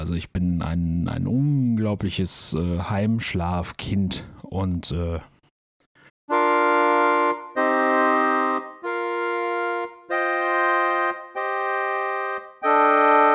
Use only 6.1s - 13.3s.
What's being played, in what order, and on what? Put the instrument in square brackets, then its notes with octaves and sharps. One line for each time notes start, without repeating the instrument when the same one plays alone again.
[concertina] D4 F4 A#4 F5
C4 D#4 G4 C5 D#5
F4 A#4 F5
F4 C5 D#5 G5
G4 C5 D#5 G5
D4 A4 D#5 G5